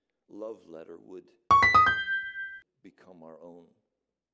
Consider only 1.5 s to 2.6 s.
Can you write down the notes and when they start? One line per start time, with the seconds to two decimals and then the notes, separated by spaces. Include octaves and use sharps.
1.51 C#6
1.63 B6
1.75 D#6
1.86 G6